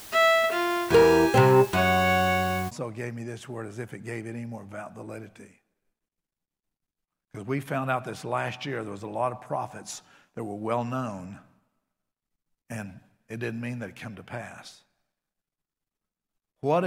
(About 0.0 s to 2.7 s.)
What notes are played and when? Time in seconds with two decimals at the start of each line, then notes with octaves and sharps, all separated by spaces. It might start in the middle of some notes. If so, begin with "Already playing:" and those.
0.12 E5
0.52 F4
0.90 E2 G4 A#4 G#5
1.34 C3 G3 C4
1.73 F#2 C#5 F#5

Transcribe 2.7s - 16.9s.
so gave me this word as if it gave any more validity. Because we found out this last year there was a lot of prophets that were well known, and it didn't mean that it came to pass. What